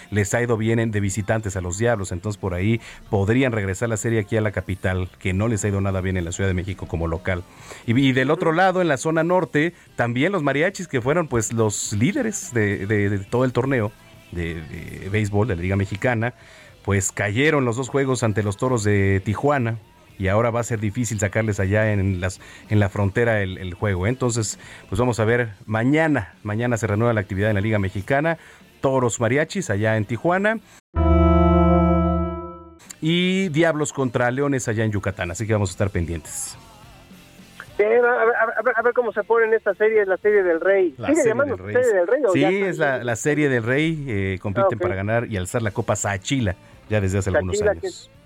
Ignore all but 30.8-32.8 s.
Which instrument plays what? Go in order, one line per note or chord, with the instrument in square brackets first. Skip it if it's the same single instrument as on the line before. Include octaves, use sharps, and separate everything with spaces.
[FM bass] D#2 [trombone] F3 [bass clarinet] E4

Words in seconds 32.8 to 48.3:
Y Diablos contra Leones allá en Yucatán. Así que vamos a estar pendientes. Sí, a, ver, a a cómo se pone en esta serie, la serie del Rey. La ¿Sigue serie llamando del Rey. serie del Rey? o Sí, ya es la, la serie del Rey. eh, compiten Ah, para ganar y alzar la Copa Sachila ya desde hace algunos Chachila, años.